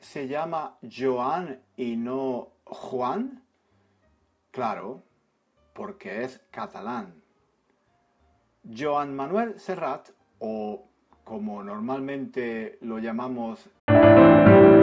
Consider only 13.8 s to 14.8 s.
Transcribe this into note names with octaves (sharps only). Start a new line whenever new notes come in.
A2 D4
E4
A1 D4
E3 C4
E3
A2 G3
E3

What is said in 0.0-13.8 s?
se llama Joan y no Juan? Claro, porque es catalán. Joan Manuel Serrat, o como normalmente lo llamamos